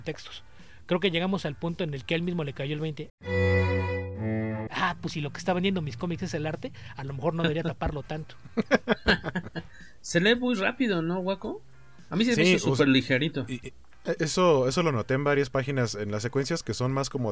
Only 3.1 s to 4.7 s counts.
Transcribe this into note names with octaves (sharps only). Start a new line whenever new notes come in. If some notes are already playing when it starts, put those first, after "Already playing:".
F#2 B4
A2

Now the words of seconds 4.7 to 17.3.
Ah, pues si lo que está vendiendo mis cómics es el arte, a lo mejor no debería taparlo tanto. se lee muy rápido, ¿no, Waco? A mí se me sí, hizo súper ligerito. Y, y, eso, eso lo noté en varias páginas, en las secuencias que son más como